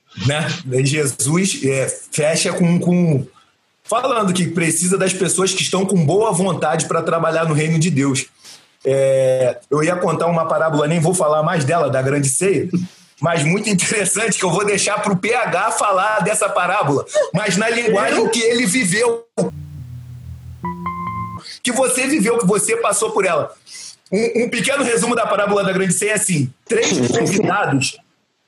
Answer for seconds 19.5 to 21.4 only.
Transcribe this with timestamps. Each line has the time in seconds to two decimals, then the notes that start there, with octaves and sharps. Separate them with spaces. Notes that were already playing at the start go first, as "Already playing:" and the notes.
Already playing: F2 D3
19.78 B2
20.21 E2
20.63 F3 B5
20.86 C6
21.07 A2 C6